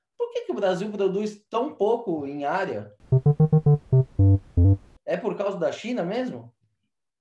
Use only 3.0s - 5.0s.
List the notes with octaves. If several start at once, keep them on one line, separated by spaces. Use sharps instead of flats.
C3
D3
D#3
D#3
D3
C3
G2
F2
G2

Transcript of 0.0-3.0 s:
Por que, que o Brasil produz tão pouco em área?